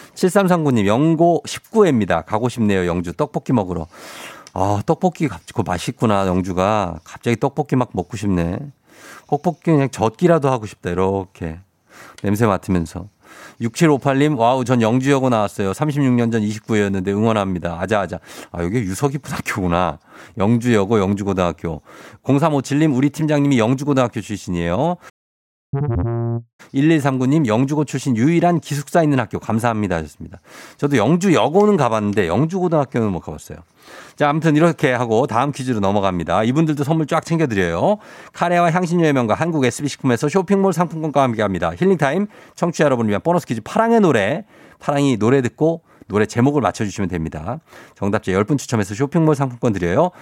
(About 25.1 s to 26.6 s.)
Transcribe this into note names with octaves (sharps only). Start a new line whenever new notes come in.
C#3
D3
A#2
F2
A#2